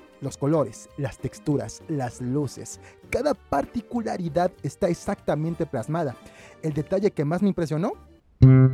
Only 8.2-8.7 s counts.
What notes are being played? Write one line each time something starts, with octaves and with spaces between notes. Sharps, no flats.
C3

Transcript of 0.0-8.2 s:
Los colores, las texturas, las luces, cada particularidad está exactamente plasmada. El detalle que más me impresionó,